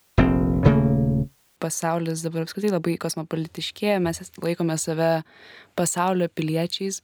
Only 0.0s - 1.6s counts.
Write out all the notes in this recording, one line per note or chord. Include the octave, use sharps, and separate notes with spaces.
F1 A#1 C4
D#1 C#3 A3 A#3